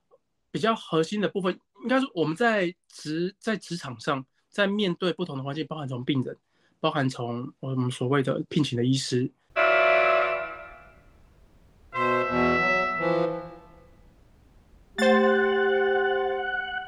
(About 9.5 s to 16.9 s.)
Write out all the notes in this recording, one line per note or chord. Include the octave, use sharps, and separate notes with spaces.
E3 F#3 F4 D5 E5
B2 C5 E5
E2 B2
F#3
E3 F3
A3 G4 C5 F#5 A6